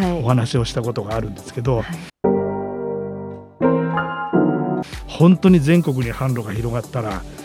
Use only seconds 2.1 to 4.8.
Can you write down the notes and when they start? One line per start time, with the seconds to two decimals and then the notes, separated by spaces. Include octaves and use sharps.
2.24 G1 G3 G4 A#4
3.60 E3 C4 A#4
3.93 G#5 C6 F6
4.33 D3 D#3 F3 F#3 B3 E4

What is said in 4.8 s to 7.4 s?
本当に全国に販路が広がったら